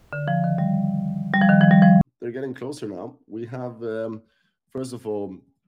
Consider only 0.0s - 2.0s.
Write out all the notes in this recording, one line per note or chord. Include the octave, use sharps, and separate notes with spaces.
D3
F3
D#3
G3
G3
F3
D#3
F3
G3
F3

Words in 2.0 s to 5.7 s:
They're getting closer now. We have, um, first of all,